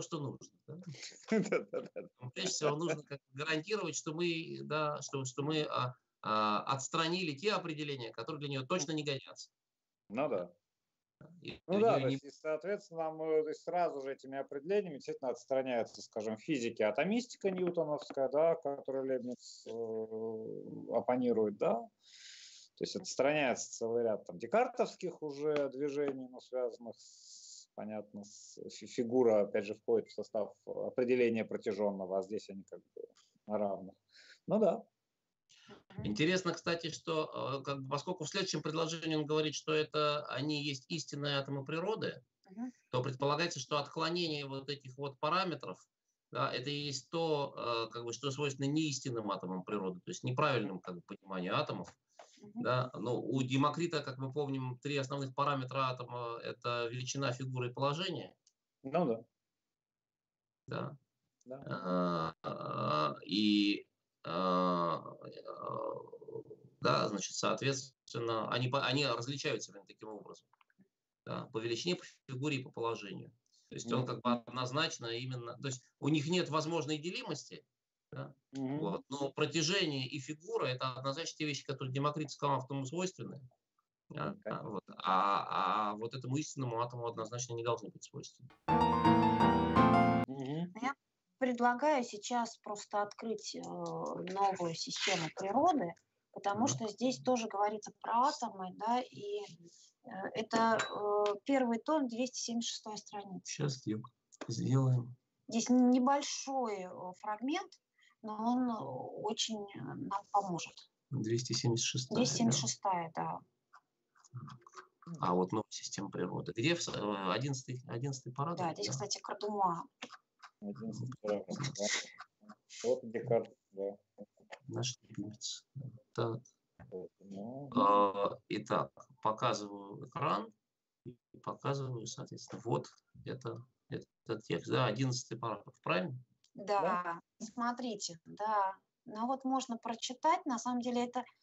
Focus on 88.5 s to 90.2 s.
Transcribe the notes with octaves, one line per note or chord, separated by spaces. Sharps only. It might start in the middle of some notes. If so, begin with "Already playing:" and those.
E2 E3 A#3 A5
A#5
C6
A2 E3 A#3 A#5
A5
E2 E3 G3 A#3 A#5
A#2 F3 A3 C4 C6
F5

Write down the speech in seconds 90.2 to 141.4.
Угу. Я предлагаю сейчас просто открыть э, новую систему природы, потому угу. что здесь тоже говорится про атомы, да, и э, это э, первый том, 276 страница. Сейчас сделаем. Здесь небольшой э, фрагмент, но он э, очень э, нам поможет. 276. 276, да. да. А вот новая система природы. Где 11, 11 параграф? Да, здесь, да? кстати, Кардумуа. 11 параграф, да. Вот Декарт, да. Наш любимец. Так. Итак, показываю экран и показываю, соответственно, вот это, этот текст. Да, 11 параграф, правильно? Да, да, смотрите, да. Ну вот можно прочитать, на самом деле это,